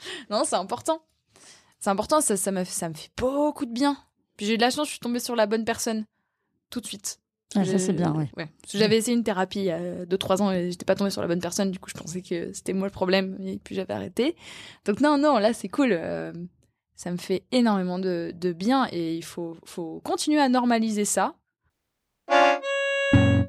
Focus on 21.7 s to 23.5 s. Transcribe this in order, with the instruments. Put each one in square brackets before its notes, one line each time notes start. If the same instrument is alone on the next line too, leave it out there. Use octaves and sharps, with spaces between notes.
[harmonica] C#4 D4 F4
C#5
[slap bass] F#2 A#2 C#4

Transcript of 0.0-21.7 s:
Non, c'est important. C'est important, ça, ça, m'a- ça me fait beaucoup de bien. Puis j'ai eu de la chance, je suis tombée sur la bonne personne. Tout de suite. Ah, ça, c'est bien, ouais. Parce que J'avais essayé une thérapie il y a 2-3 ans et j'étais pas tombée sur la bonne personne, du coup je pensais que c'était moi le problème et puis j'avais arrêté. Donc non, non, là c'est cool. euh, ça me fait énormément de, de bien et il faut, faut continuer à normaliser ça,